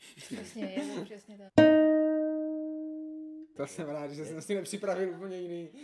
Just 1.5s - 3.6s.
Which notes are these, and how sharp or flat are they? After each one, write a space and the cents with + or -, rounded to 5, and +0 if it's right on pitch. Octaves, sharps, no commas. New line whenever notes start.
D#4 +0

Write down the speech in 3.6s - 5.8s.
To jsem rád, že jsem si nepřipravil úplně jiný,